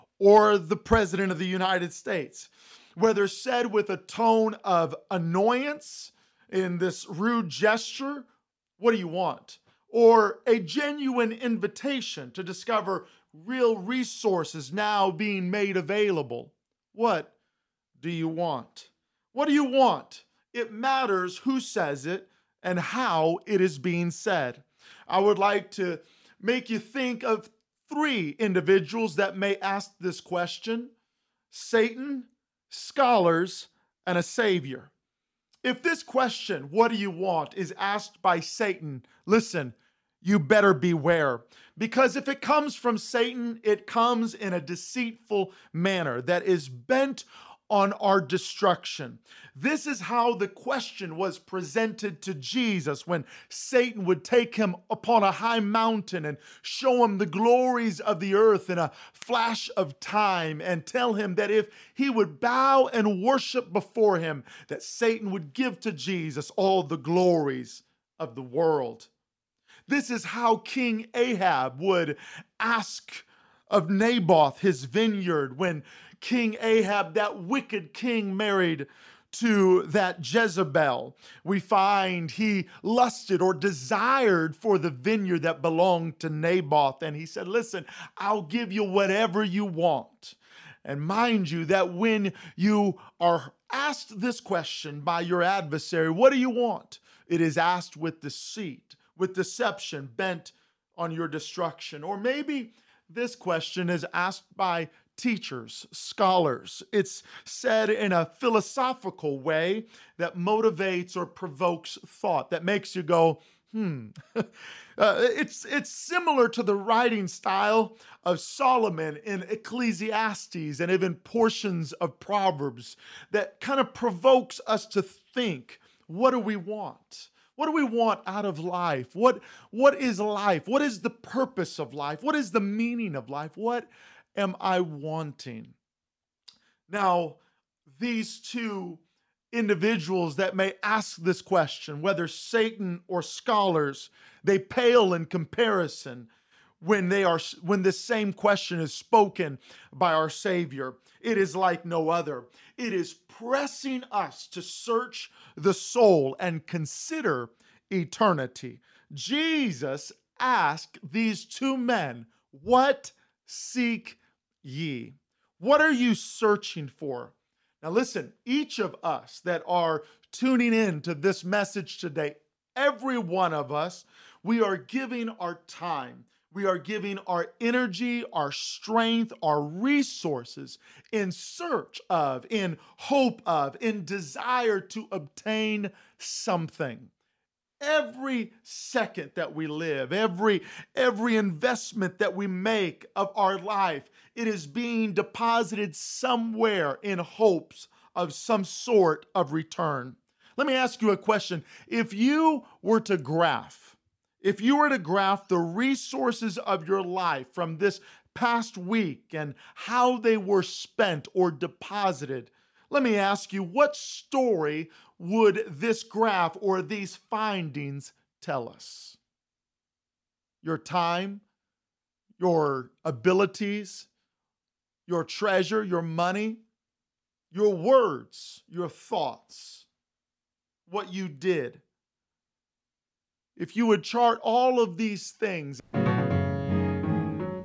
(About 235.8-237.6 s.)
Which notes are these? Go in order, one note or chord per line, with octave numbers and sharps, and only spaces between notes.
A2 C#3 F#3 B3 F#4
B2
C#3
F#2 C#3 E3 A3
F#2 D#3 A3 D#4 G#4
G#2 D#3 E3 A3 C#4 G#4
F#3